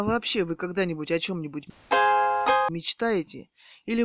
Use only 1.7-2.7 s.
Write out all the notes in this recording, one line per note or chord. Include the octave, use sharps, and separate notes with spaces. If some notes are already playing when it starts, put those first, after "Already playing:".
G#4 C5 F5 G#5
C5 G#5 D#6